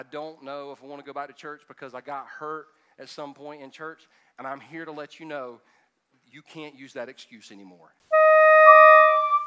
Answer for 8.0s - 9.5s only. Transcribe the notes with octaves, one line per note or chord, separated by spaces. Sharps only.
D#5
D6